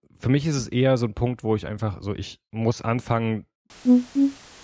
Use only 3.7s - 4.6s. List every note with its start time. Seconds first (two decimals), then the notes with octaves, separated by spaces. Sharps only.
3.87 B3
4.16 C#4